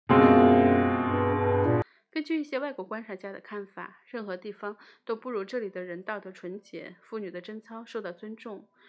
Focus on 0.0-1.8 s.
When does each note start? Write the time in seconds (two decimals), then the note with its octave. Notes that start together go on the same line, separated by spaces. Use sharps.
0.09 F#2 B2 G#3 C4 F4
1.04 G2
1.34 G2
1.66 A#2